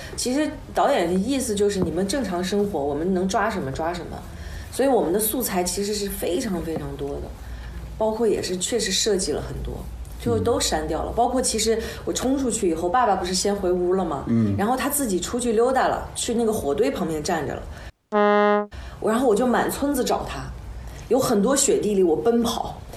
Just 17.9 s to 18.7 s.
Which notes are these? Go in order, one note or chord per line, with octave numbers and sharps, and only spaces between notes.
G#3